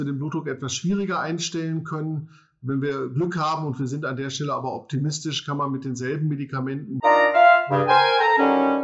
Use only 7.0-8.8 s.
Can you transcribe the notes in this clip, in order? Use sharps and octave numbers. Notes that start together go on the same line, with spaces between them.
A#2 D4 D#4 F4 D5 A#5
F4 E5 F5
G2 C#3
A#4 C5 G5 G#5
A4 A#5
D3 D#3 F#3 G3 C#4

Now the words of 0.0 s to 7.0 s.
den Blutdruck etwas schwieriger einstellen können. Wenn wir Glück haben und wir sind an der Stelle aber optimistisch, kann man mit denselben Medikamenten,